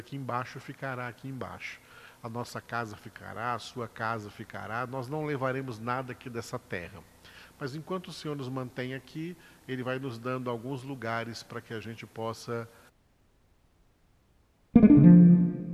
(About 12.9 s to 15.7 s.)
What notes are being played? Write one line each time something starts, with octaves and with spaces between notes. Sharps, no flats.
A#3
G#3
D4
C#3
F3